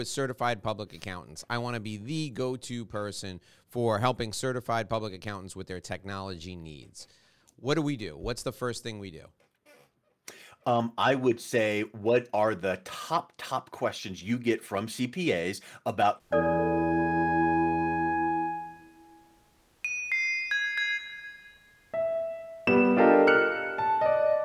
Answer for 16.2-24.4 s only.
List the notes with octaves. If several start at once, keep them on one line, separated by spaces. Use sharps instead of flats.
E2 E4 A4 D5 G#5
D#7
C7
G#6
G#6
E5
G3 B3 E7
D4 F4 G4 A4 A#4 D#5
F6 F#6 C#7
A5
D5 D#5